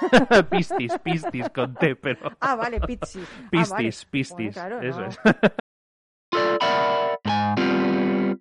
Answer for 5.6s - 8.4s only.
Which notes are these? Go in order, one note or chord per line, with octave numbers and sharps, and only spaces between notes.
F4 A4 D5
A#4 D5 E5 F#5 B5
G#2 A4 G#5
G3 B3 C4 F4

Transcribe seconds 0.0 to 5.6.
pistis, pistis con T, pero... Ah, vale. Pistis, Ah, vale. pistis, Bueno, claro, eso no. es.